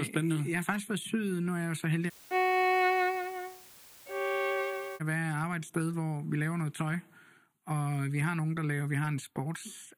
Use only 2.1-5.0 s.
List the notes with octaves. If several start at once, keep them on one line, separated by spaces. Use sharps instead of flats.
F#4
G4 C#5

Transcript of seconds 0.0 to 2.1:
spændende. Jeg har faktisk syet, nu er jeg jo så heldig